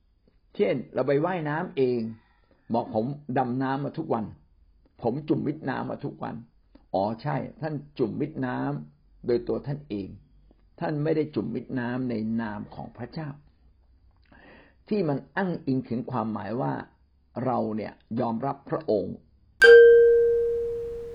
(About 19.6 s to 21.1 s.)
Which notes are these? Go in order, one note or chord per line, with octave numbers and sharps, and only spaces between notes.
A#4 G6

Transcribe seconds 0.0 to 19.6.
เช่น เราไปไว่ายน้ำเองบอกผมดำน้ำมาทุกวันผมจุ่มมิตรน้ำมาทุกวันอ๋อใช่ ท่านจุ่มมิตรน้ำโดยตัวท่านเองท่านไม่ได้จุ่มมิดน้ำในนามของพระเจ้าที่มันอ้างอิงถึงความหมายว่าเราเนี่ยยอมรับพระองค์